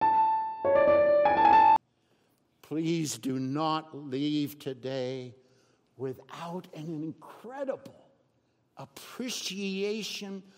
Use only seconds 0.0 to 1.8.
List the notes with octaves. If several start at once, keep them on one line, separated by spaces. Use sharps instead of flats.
A5
C#5
D5
D5
G#5
A5
G#5
A5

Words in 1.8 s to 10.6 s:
please do not leave today without an incredible appreciation